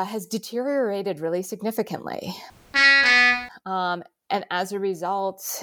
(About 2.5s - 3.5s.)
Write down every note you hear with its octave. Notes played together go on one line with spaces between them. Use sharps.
C#4
B3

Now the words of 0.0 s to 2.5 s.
has deteriorated really significantly.